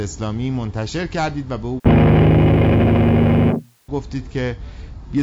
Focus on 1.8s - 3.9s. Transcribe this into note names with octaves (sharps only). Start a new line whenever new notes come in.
G#1 D#2 A#2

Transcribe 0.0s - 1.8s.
اسلامی منتشر کردید و به او